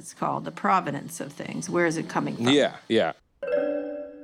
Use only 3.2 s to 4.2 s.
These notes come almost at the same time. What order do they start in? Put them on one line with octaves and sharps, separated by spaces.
C#5 B4 D5 C#4 D4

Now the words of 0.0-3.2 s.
It's called the providence of things. Where is it coming from? Yeah, yeah.